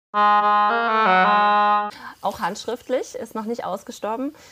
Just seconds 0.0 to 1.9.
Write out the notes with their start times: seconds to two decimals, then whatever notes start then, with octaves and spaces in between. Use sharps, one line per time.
0.15 G#3
0.42 G#3
0.70 A#3
0.88 A3
1.06 F#3
1.25 G#3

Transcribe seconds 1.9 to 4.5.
Auch handschriftlich, ist noch nicht ausgestorben.